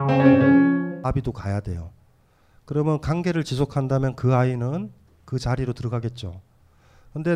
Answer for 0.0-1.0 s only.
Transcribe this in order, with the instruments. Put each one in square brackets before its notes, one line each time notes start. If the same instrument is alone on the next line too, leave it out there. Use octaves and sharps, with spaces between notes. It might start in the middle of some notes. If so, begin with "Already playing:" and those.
Already playing: [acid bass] C#3
[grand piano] C4
C#4
[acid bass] C3 [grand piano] C4
[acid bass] G2
[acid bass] C#3 [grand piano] C#4
[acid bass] F3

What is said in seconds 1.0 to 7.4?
아비도 가야 돼요. 그러면 관계를 지속한다면 그 아이는 그 자리로 들어가겠죠. 근데